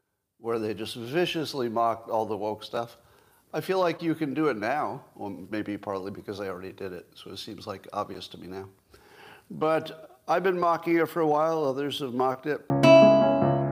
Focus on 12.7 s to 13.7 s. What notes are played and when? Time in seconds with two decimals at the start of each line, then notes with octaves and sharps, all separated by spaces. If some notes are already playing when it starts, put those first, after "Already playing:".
Already playing: C#2 C#4
12.83 C#3 E4
13.02 G#3
13.21 C#4
13.42 C#2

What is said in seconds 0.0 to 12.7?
Where they just viciously mocked all the woke stuff? I feel like you can do it now. Well, maybe partly because I already did it, so it seems like obvious to me now. But I've been mocking it for a while, others have mocked it.